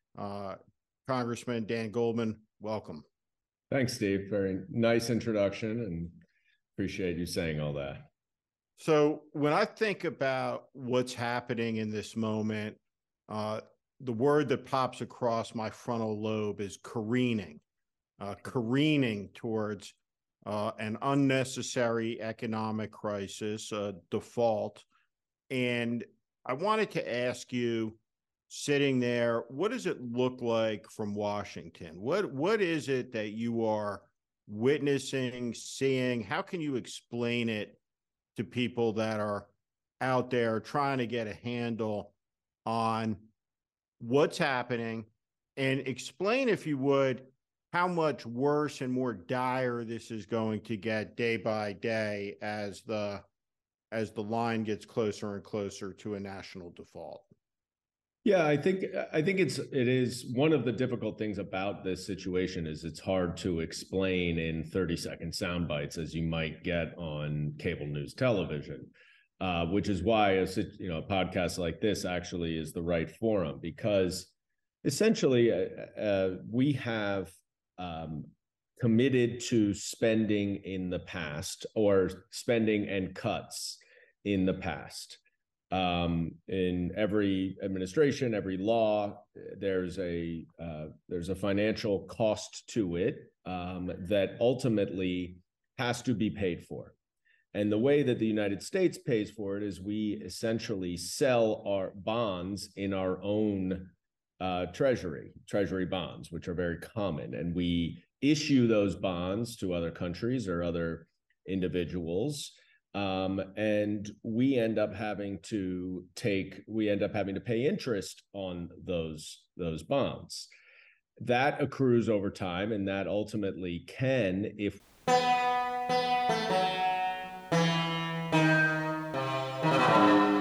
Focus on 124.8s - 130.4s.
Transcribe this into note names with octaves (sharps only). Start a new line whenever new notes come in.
B3
B3
A3
F#3
E3
D#3
C3
D#3
C3
B2
A2
G2